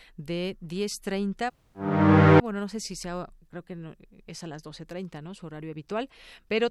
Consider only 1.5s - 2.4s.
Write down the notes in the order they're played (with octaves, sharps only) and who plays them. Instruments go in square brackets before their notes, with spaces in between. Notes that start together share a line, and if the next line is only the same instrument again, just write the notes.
[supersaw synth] G2 D#3